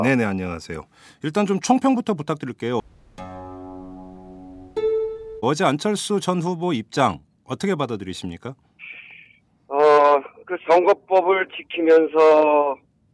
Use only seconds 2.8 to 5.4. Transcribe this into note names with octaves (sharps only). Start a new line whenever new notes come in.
F#2
A4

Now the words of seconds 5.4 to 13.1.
어제 안철수 전 후보 입장 어떻게 받아들이십니까? 어, 그 선거법을 지키면서